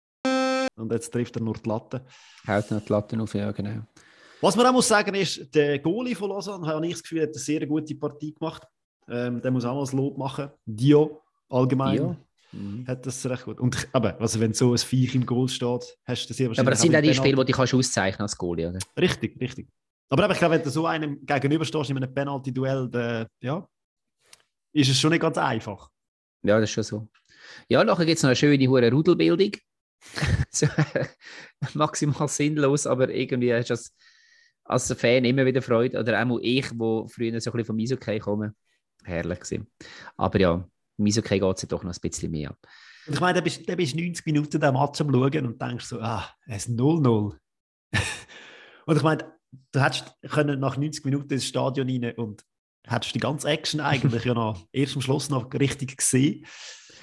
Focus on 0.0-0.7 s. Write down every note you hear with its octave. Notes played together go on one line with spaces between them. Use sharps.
C4